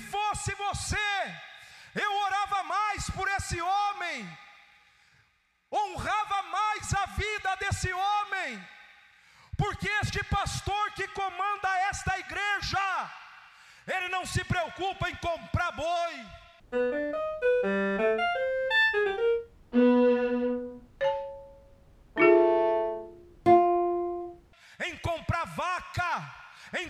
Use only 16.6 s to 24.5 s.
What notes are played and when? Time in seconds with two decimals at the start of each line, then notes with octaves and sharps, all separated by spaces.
16.72 B3
16.92 D4
17.13 D#5
17.42 B4
17.63 G3
17.98 A3
18.18 F5
18.35 C5
18.70 A5
18.94 G#4
19.05 G4
19.17 A#4
19.74 B3
21.01 C#5 A5
22.18 A3 D#4 F4 G#4
23.46 F4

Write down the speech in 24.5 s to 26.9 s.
em comprar vaca, em